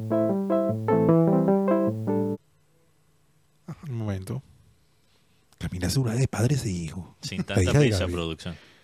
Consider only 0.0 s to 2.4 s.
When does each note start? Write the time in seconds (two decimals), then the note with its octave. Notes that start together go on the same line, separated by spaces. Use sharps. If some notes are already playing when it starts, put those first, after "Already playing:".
Already playing: A2
0.11 A3 E4 C5 E5
0.29 G3
0.50 E4 C5 E5
0.69 A2
0.88 E3 A3 C4 A4
1.09 E3
1.28 G3
1.33 C4
1.48 G3
1.68 E4 C5
1.87 A2
2.07 G3 D4 A4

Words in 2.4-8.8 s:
Un momento. Camina segura de padres e hijos. Sin tanta prisa, producción.